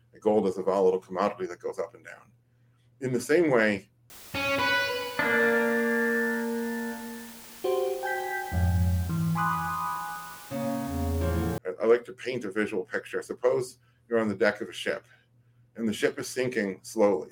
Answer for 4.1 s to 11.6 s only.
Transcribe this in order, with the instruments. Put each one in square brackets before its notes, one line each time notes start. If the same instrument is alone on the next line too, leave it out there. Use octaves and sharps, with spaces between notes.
[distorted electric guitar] C#4
B4
[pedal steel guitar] A#3 D4
[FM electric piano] F#4 G4 C5
G5 G#5 G6 B6
F2 G#2
E3
G#5 B5 C6 D6 D#6 F#6
[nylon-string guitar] C#3 [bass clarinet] A#3
[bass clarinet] E2
[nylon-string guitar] A2 E3 F3
[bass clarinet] D3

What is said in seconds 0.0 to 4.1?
and Gold is a volatile commodity that goes up and down. In the same way,